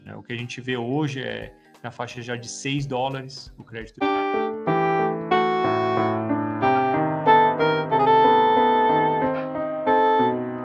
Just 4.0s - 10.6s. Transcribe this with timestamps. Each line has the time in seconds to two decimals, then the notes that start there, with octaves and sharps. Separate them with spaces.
4.01 D4 G4
4.34 A3
4.67 E3 G4
4.99 A3
5.31 A3 F#4
5.64 A2
5.97 A2
6.29 D4
6.62 C3 G4
6.94 D#3
7.26 B3 A4
7.59 D#3 A#4
7.91 C3 A4
7.99 G#4
8.06 A4
8.24 B3
8.56 B3
8.89 D#3
9.22 C4
9.55 D#4
9.87 C4 A4
10.19 B2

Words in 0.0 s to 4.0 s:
Né? O que a gente vê hoje é na faixa já de 6 dólares o crédito